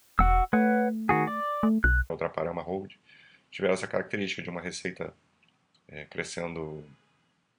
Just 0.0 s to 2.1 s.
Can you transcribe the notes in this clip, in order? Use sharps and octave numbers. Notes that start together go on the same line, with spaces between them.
E1 F#4 F#5 E6
A3 B4 C#5 F#5
D#3 F#4 G#4
D5
A3
B1 F#6